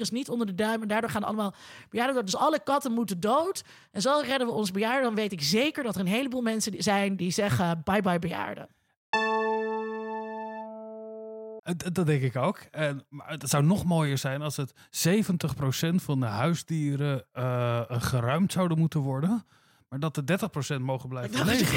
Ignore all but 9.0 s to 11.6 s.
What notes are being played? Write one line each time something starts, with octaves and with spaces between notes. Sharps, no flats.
A3 A5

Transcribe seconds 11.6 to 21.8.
Dat denk ik ook. En, maar het zou nog mooier zijn als het 70% van de huisdieren uh, geruimd zouden moeten worden. Maar dat de 30% mogen blijven ik leven.